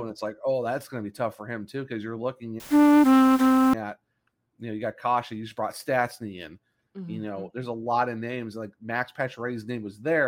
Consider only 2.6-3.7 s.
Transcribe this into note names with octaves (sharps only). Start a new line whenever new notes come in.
D4
C4
C4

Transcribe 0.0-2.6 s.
and it's like, oh, that's going to be tough for him too because you're looking